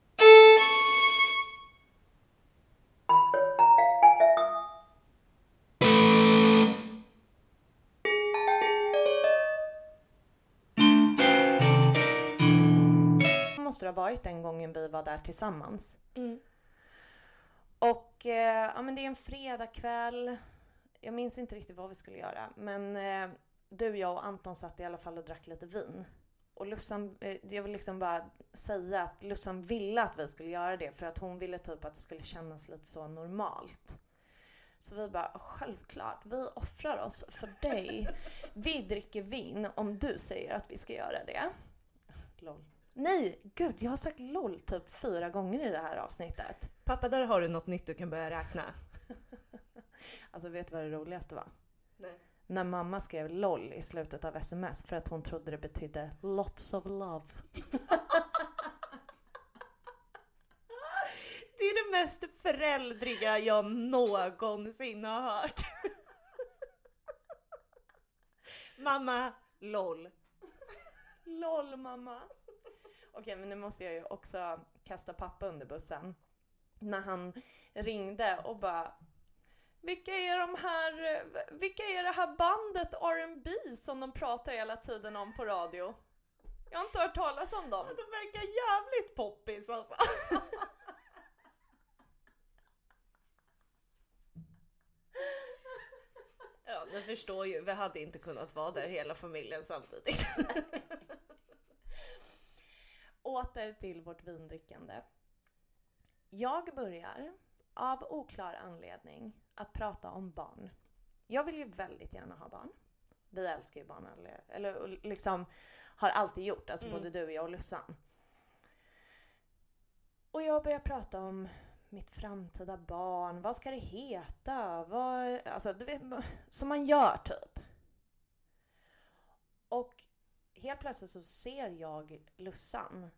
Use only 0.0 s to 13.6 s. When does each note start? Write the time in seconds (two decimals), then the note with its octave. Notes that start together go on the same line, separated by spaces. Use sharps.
0.19 A4
0.58 C#6
3.09 B5
3.34 C#5
3.59 A#5
3.78 F5
4.03 G#5
4.20 E5
4.37 D#6
5.82 A3 B4
8.05 G#4
8.34 A5
8.48 G5
8.62 G#4
8.94 D5
9.06 C#5
9.24 D#5
10.78 A3 D4 C6
11.18 C#4 F#4 B4 C5 F5 G5
11.59 C3 D#3 A4 D5
11.95 D#4 A#4 D5
12.40 B2 D3 E3
13.20 C#5 E5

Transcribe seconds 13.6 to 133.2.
måste det ha varit den gången vi var där tillsammans. Mm. Och eh, ja, men det är en fredagkväll. Jag minns inte riktigt vad vi skulle göra. Men eh, du, jag och Anton satt i alla fall och drack lite vin. Och Lussan, eh, jag vill liksom bara säga att Lussan ville att vi skulle göra det för att hon ville typ att det skulle kännas lite så normalt. Så vi bara, självklart, vi offrar oss för dig. Vi dricker vin om du säger att vi ska göra det. Lol. Nej, gud, jag har sagt LOL typ fyra gånger i det här avsnittet. Pappa, där har du något nytt du kan börja räkna. alltså, vet du vad det roligaste var? När mamma skrev LOL i slutet av sms för att hon trodde det betydde lots of love. det är det mest föräldriga jag någonsin har hört. mamma, LOL. LOL mamma. Okej, men nu måste jag ju också kasta pappa under bussen. När han ringde och bara vilka är de här, vilka är det här bandet R&B som de pratar hela tiden om på radio? Jag har inte hört talas om dem. De verkar jävligt poppis alltså. Ja, ni förstår ju, vi hade inte kunnat vara där hela familjen samtidigt. åter till vårt vindrickande. Jag börjar, av oklar anledning, att prata om barn. Jag vill ju väldigt gärna ha barn. Vi älskar ju barn, eller, eller liksom har alltid gjort, alltså mm. både du, och jag och Lussan. Och jag börjar prata om mitt framtida barn, vad ska det heta? Vad, alltså, du vet, som man gör typ. Och helt plötsligt så ser jag Lussan.